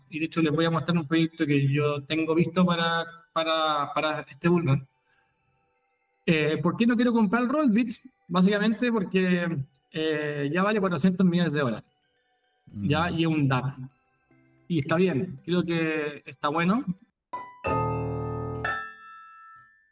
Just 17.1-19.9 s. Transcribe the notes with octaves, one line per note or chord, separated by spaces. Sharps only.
B5
D#1 C5 A5 D#6 E7
E6 G#6 A6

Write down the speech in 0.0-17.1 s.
Y de hecho les voy a mostrar un proyecto que yo tengo visto para, para, para este bullrun. Eh, ¿Por qué no quiero comprar el Rollbit? Básicamente porque eh, ya vale 400 millones de dólares. ¿ya? Mm. Y es un DAP. Y está bien, creo que está bueno.